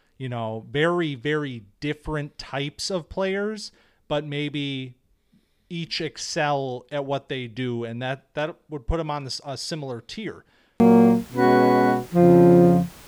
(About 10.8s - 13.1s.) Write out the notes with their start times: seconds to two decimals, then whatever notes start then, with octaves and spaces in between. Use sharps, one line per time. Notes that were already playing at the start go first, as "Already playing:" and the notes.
Already playing: A#2 F#3 A#3
11.32 B2 G#3 C#4 F#4 B4
12.14 F2 C#3 F3